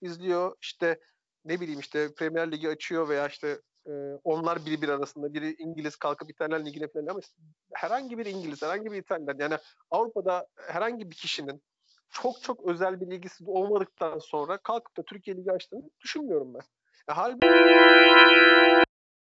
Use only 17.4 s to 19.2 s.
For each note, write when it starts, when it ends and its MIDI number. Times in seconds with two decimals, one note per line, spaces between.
17.42 18.83 64
17.42 18.83 65
17.42 18.83 71
17.42 18.83 79